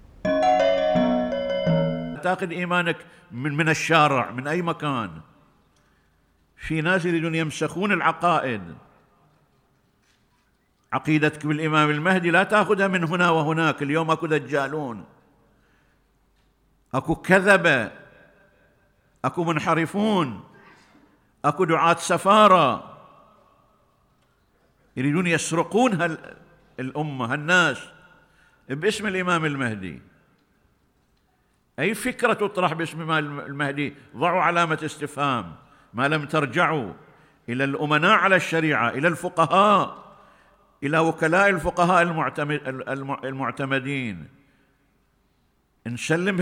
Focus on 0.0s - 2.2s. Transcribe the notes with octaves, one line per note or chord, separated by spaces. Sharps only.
F#3 C#4 D#5
D#5 F#5
C#5 E5
D#5
F#3 B3 D#5
C#5
C#5
E3 B3 C#5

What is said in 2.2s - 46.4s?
تاخذ إيمانك من من الشارع من أي مكان. في ناس يريدون يمسخون العقائد. عقيدتك بالإمام المهدي لا تاخذها من هنا وهناك اليوم أكو دجالون. أكو كذبة. أكو منحرفون. أكو دعاة سفارة. يريدون يسرقون هالامه هالناس باسم الإمام المهدي. أي فكرة تطرح باسم المهدي؟ ضعوا علامة استفهام. ما لم ترجعوا إلى الأمناء على الشريعة إلى الفقهاء إلى وكلاء الفقهاء المعتمدين. نسلم